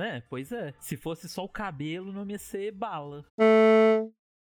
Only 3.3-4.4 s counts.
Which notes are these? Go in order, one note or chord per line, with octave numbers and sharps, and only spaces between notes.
A3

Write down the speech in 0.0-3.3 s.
É, pois é. Se fosse só o cabelo, o nome ia ser bala.